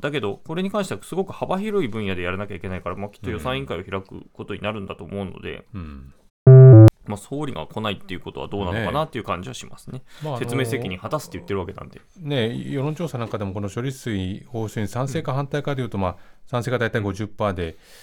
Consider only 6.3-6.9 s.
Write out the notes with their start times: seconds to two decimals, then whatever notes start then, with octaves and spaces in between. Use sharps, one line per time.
6.47 C3
6.73 A2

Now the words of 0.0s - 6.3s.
だけど、これに関してはすごく幅広い分野でやらなきゃいけないから、まあ、きっと予算委員会を開くことになるんだと思うので、うん。